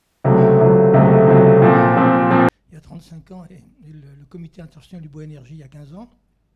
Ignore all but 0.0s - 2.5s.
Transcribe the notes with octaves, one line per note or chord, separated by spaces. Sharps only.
C#2 C3 F#3 A3
C#2 C3 F#3 A3
C#2 C3 F#3 A3
C#2 C3 F#3 A3
A#2 F3 C4
A#2 F3 C4
A#2 F3 C4